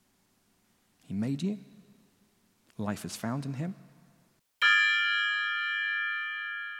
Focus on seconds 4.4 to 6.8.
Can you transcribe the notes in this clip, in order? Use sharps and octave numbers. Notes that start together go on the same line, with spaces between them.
D#6 F6 G#6 A6 D7 G7